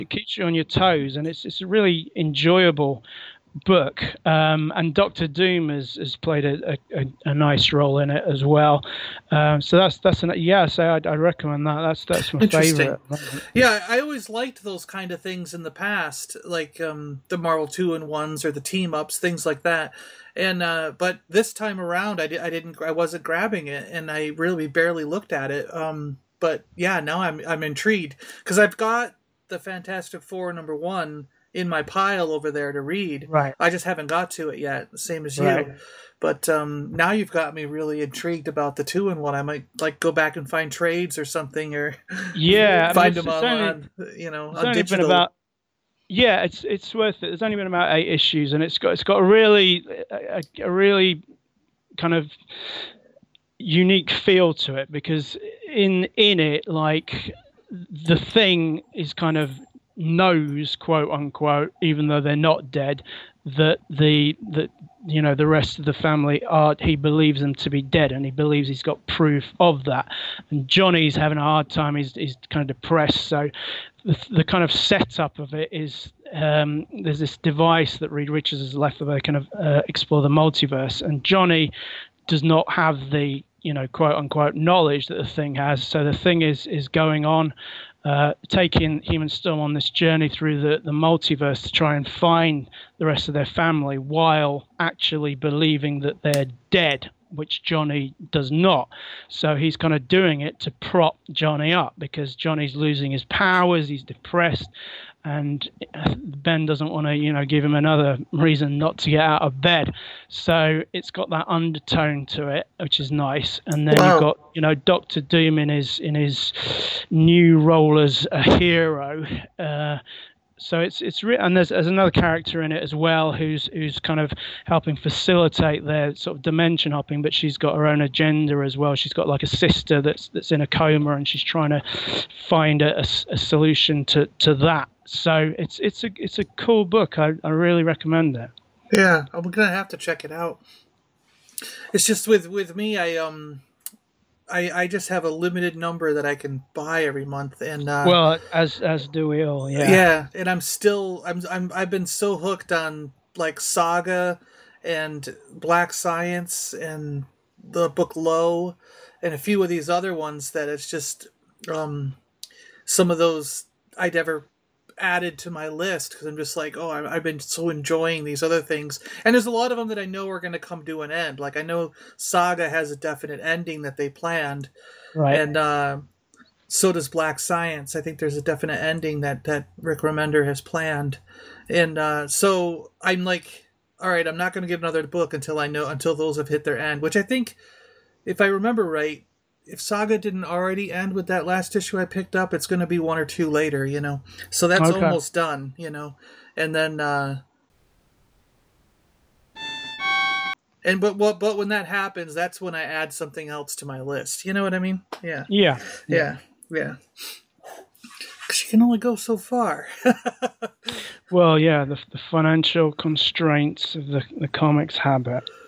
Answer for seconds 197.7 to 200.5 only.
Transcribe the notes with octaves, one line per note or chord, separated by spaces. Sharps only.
A5
G5 C#6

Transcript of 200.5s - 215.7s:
and but what? But when that happens, that's when I add something else to my list. You know what I mean? Yeah. Yeah. Yeah. Yeah. Because you can only go so far. well, yeah, the, the financial constraints of the the comics habit.